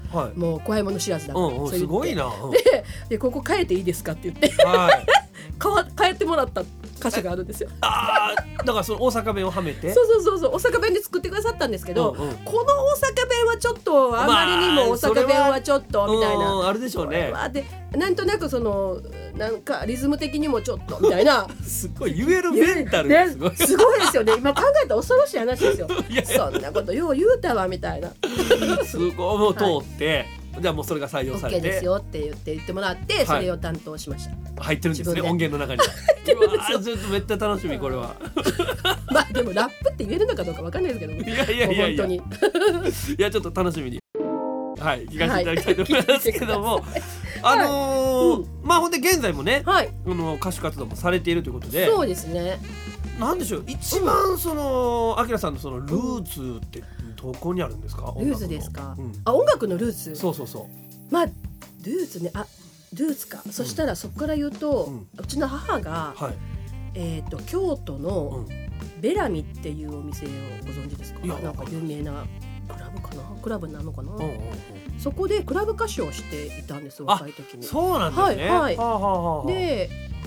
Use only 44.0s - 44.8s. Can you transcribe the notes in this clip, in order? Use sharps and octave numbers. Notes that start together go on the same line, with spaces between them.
C4 D#4 A4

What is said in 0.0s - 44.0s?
はい。もう怖いもの知らずだから、うんうんすごいな。うん ででここ変えていいですかって言ってはい。変わ変えてもらった箇所があるんですよ。ああ、だからその大阪弁をはめて？そうそうそうそう大阪弁で作ってくださったんですけど、うんうんこの大阪弁はちょっとあまりにも大阪弁はちょっとみたいな。うんあるでしょうね。でなんとなくそのなんかリズム的にもちょっとみたいな すごい言えるメンタルがすごい。ねすごいですよね今考えたら恐ろしい話ですよ いやいやそんなことよう言うたわみたいなすごいもう通って、じゃあもうそれが採用さ OK れて。ですよって言って言ってもらってそれを担当しました、入ってるんですね音源の中には。ちょっとめっちゃ楽しみこれは。まあでもラップって言えるのかどうかわかんないですけどいやいやいやいや。いやちょっと楽しみに。